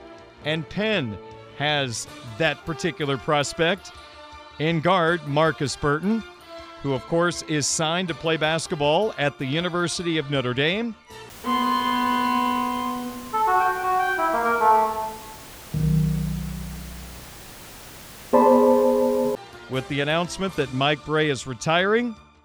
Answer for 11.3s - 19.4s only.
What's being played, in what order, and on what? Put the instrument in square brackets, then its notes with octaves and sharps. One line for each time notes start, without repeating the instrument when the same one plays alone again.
[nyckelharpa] B3 C6
[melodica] A4
F#4
G5
F#4
G5
E4
A#3
A#4
A3
[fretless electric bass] B1 D#3
[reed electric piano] B3 G#4 C5 D5 A5 B5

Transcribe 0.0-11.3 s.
and Penn has that particular prospect in guard Marcus Burton, who of course is signed to play basketball at the University of Notre Dame.